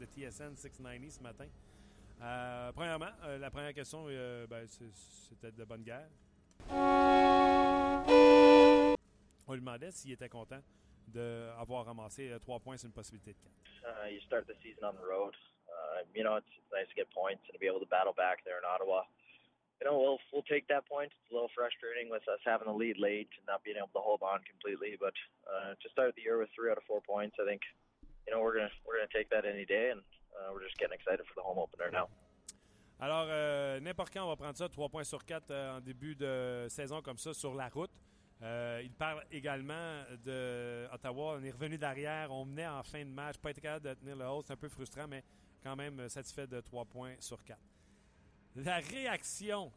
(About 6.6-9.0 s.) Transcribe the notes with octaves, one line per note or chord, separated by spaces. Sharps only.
C#4 F#4
D4 B4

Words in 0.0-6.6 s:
de TSN 690 ce matin. Euh, premièrement, euh, la première question, euh, ben, c'est- c'était de bonne guerre.